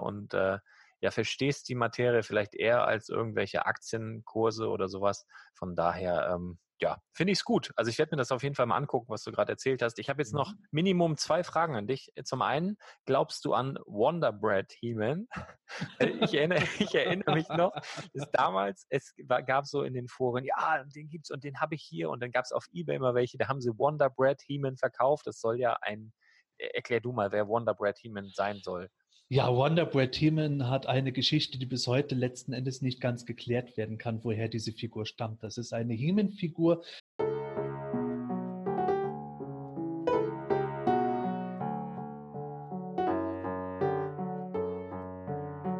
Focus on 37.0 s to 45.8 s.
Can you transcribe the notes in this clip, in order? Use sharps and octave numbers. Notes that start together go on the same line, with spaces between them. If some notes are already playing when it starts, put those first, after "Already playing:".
C#2 A4
C#2
B2
F#3
D2 G4
F#4
G4
D2
C#3
E3
B4
C#2 A4
C#2 G4
B2 F#4
F#3
D2
D2
D3
F#3
F#4
F#2 E4
F#2
D3 G4
F#3
F#2 A4
F#2
D3
F#3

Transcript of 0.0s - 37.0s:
und äh, ja, verstehst die Materie vielleicht eher als irgendwelche Aktienkurse oder sowas. Von daher, ähm, ja, finde ich es gut. Also ich werde mir das auf jeden Fall mal angucken, was du gerade erzählt hast. Ich habe jetzt noch mhm. Minimum zwei Fragen an dich. Zum einen, glaubst du an Wonder Bread He-Man? ich, erinnere, ich erinnere mich noch, dass damals, es gab so in den Foren, ja, den gibt's und den habe ich hier und dann gab es auf Ebay immer welche, da haben sie Wonder Bread He-Man verkauft. Das soll ja ein, erklär du mal, wer Wonder Bread He-Man sein soll. Ja, Wonder Bread Heeman hat eine Geschichte, die bis heute letzten Endes nicht ganz geklärt werden kann, woher diese Figur stammt. Das ist eine Heeman-Figur,